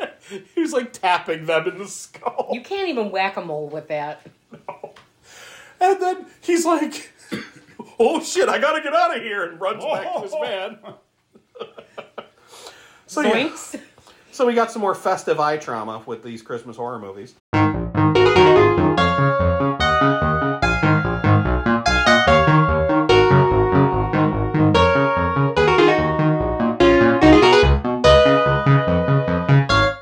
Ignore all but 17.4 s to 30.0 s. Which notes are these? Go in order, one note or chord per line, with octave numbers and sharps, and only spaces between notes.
G#2 D#3
A#1
G#2 D#3
G#1 F#4 A#4
G#4 B4
F#2 D#3 F#4 A#4
D#4 F#4
G#1 F4 G#4
F#2 D#3
F2 C#5 F5
C#3
F2
C#3
D#2 D#5 F#5
C#3
D#2
C#3
A#1 F5 G#5
G#2 D#3
A#1
G#2 D#3
B1
A#2
B1 F5 G#5
A#2 D#5 F#5
D#2 C#5 F5
D#3
D#2
D#3
G#1 F#4 A#4
F#2 C#3
G#1
F#2 C#3
G#1
G#2 D#3
G#1
G#2 D#3
F2 A#4 C#5
C#3
F2
C#3
D#2 G#4 B4
F#4 A#4
D#3 F4 G#4
D#4 F#4
D#2
D#3
A#1
A#2
A#1 C#4 F4
A#2
C#2 D#4 F#4
F4 G#4
B2 F#4 A#4
G#4 B4
C#2
B2
C#2 B4 D#5
C#3
C#2
C#3
F2
C#3
F2
C#3
G#1 C#5 F5